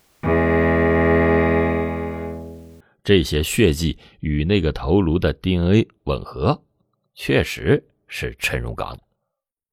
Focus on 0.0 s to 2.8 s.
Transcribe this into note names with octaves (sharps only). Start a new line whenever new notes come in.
E2 G#3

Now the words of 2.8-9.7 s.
这些血迹与那个头颅的 DNA 吻合，确实是陈荣刚。